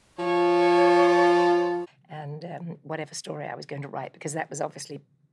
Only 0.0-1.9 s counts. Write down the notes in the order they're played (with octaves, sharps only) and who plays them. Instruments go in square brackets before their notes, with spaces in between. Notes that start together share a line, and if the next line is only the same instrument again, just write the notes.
[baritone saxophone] F3 [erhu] C#5